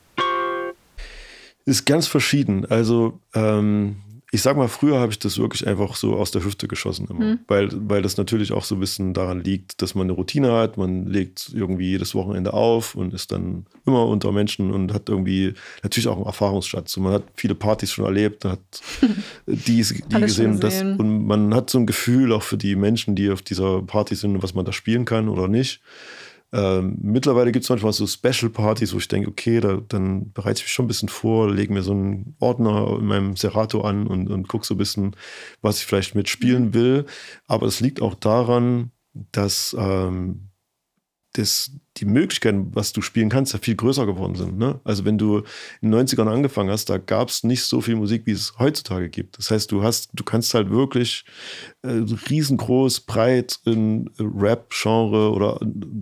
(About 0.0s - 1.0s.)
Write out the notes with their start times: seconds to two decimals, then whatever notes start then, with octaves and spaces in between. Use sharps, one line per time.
0.18 F4 G4 C5 C#6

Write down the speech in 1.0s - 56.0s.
Ist ganz verschieden. Also ähm, ich sag mal, früher habe ich das wirklich einfach so aus der Hüfte geschossen immer. Mhm. Weil, weil das natürlich auch so ein bisschen daran liegt, dass man eine Routine hat. Man legt irgendwie jedes Wochenende auf und ist dann immer unter Menschen und hat irgendwie natürlich auch einen Erfahrungsschatz. Und man hat viele Partys schon erlebt, hat die, die gesehen. Das, und man hat so ein Gefühl auch für die Menschen, die auf dieser Party sind, was man da spielen kann oder nicht. Ähm, mittlerweile gibt es manchmal so Special-Partys, wo ich denke, okay, da, dann bereite ich mich schon ein bisschen vor, lege mir so einen Ordner in meinem Serato an und, und gucke so ein bisschen, was ich vielleicht mitspielen mhm. will. Aber es liegt auch daran, dass ähm, das, die Möglichkeiten, was du spielen kannst, ja viel größer geworden sind. Ne? Also wenn du in den 90ern angefangen hast, da gab es nicht so viel Musik, wie es heutzutage gibt. Das heißt, du hast, du kannst halt wirklich äh, riesengroß, breit in Rap-Genre oder